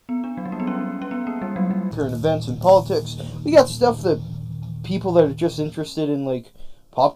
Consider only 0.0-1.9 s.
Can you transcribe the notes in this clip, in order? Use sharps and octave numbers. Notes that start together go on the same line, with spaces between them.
B3
D4
F#3
G3
A#3
B3
C#4
C#4
B3
A#3
G3
F#3
G3